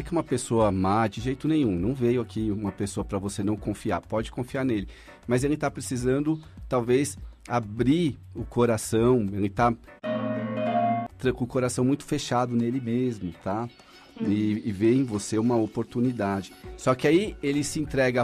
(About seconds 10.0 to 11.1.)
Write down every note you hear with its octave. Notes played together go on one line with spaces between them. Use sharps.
A#2 A3 C4 D#5
A#2 A3 C4
D#5
A#2 A3 C4 F5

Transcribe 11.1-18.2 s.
com o coração muito fechado nele mesmo, tá? E, e vê em você uma oportunidade. Só que aí ele se entrega